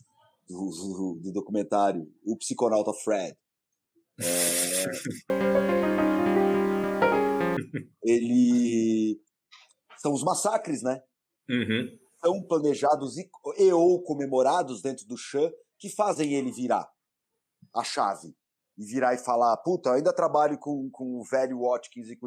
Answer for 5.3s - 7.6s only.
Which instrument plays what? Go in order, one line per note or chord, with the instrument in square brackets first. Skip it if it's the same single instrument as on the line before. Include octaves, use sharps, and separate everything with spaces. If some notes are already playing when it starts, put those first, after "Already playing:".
Already playing: [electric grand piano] G3 C#4 [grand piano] C5
[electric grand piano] G3 [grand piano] C5
[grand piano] C#5
[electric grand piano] F4 [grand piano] C5
[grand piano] D#4
[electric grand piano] C#4 [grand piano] D#4
[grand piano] F4
[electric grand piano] G3
[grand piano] G4
[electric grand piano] G3
G3
[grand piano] A#4
[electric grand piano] C#4 [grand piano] G#4
[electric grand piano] F3